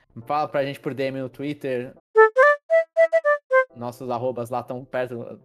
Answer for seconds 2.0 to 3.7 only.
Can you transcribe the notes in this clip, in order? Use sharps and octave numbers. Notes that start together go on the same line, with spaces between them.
A4
C5
D5
E5
E5
E5
D5
C5